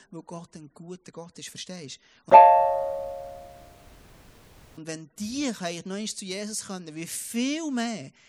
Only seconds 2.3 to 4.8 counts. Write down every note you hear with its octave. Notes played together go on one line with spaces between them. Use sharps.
C#5 D#5 F5 A5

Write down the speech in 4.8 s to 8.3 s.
Und wenn die noch zu Jesus können, wie viel mehr